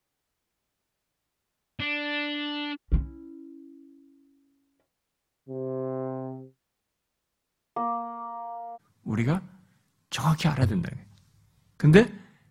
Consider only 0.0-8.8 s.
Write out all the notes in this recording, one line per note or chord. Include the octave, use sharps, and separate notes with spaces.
D4
C#4 E4
C3
A#3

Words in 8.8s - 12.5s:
우리가 정확히 알아야 거예요. 근데